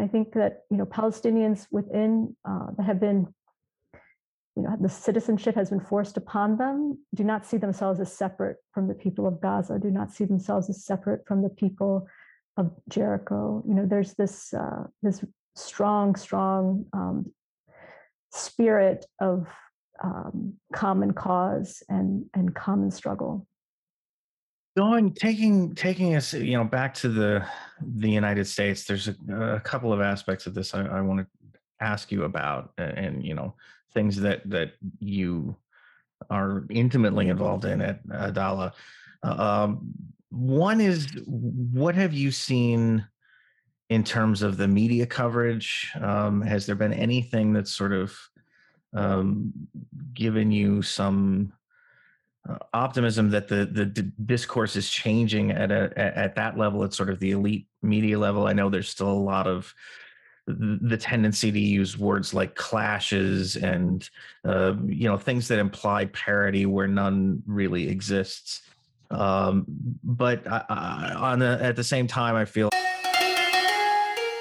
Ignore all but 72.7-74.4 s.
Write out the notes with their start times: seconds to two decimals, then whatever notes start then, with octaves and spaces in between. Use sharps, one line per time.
72.72 F#4
73.04 F#4
73.14 F4
73.21 F#4
73.37 F4
73.53 F#4
73.68 G#4
74.17 A#4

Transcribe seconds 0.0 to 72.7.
I think that you know Palestinians within uh, that have been you know, the citizenship has been forced upon them, do not see themselves as separate from the people of Gaza, do not see themselves as separate from the people of Jericho. You know, there's this uh, this strong, strong um, spirit of um, common cause and and common struggle. Going taking taking us, you know, back to the the United States. There's a, a couple of aspects of this I, I want to ask you about, and, and you know, things that that you are intimately involved in at Adalah. Um, one is what have you seen in terms of the media coverage? Um, has there been anything that's sort of um, given you some uh, optimism that the, the discourse is changing at a at that level? At sort of the elite media level. I know there's still a lot of the tendency to use words like clashes and uh, you know things that imply parity where none really exists um, but I, I, on at the same time i feel